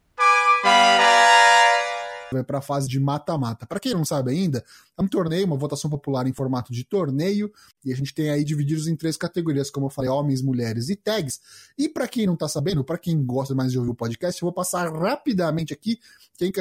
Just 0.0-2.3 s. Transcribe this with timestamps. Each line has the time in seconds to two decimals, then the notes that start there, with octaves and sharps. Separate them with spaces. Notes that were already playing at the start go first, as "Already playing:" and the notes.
0.19 B4 G#5 D6
0.64 G3 B3 F5 B5
0.98 B4 D5 F5 G#5 A#5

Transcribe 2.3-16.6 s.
vai para a fase de mata-mata. Para quem não sabe ainda, é um torneio, uma votação popular em formato de torneio, e a gente tem aí divididos em três categorias, como eu falei, homens, mulheres e tags. E para quem não tá sabendo, para quem gosta mais de ouvir o podcast, eu vou passar rapidamente aqui quem que